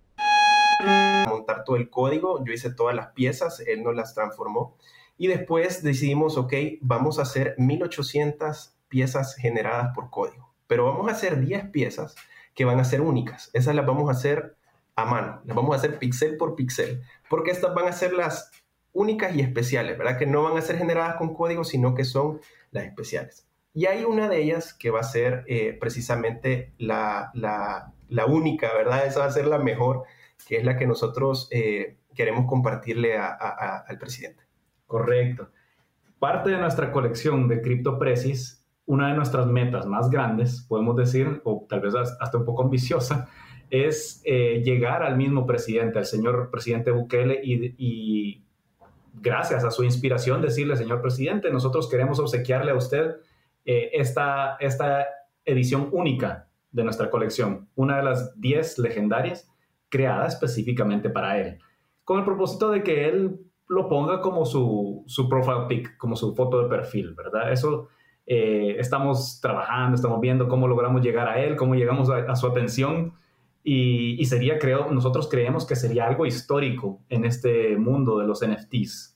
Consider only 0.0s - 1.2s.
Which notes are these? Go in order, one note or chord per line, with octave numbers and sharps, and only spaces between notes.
G#5
G3 G#5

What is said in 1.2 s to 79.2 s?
montar todo el código, yo hice todas las piezas, él nos las transformó. Y después decidimos, ok, vamos a hacer 1800 piezas generadas por código, pero vamos a hacer 10 piezas que van a ser únicas. Esas las vamos a hacer a mano, las vamos a hacer píxel por píxel, porque estas van a ser las únicas y especiales, ¿verdad? Que no van a ser generadas con código, sino que son las especiales. Y hay una de ellas que va a ser eh, precisamente la, única, ¿verdad? Esa va a ser la mejor, que es la que nosotros eh, queremos compartirle al presidente. Correcto. Parte de nuestra colección de CryptoPrecis, una de nuestras metas más grandes, podemos decir, o tal vez hasta un poco ambiciosa, es eh, llegar al mismo presidente, al señor presidente Bukele, y gracias a su inspiración, decirle, señor presidente, nosotros queremos obsequiarle a usted eh, esta, esta edición única de nuestra colección, una de las 10 legendarias creada específicamente para él, con el propósito de que él lo ponga como su, su profile pic, como su foto de perfil, ¿verdad? Eso eh, estamos trabajando, estamos viendo cómo logramos llegar a él, cómo llegamos a su atención y, sería, creo, nosotros creemos que sería algo histórico en este mundo de los NFTs,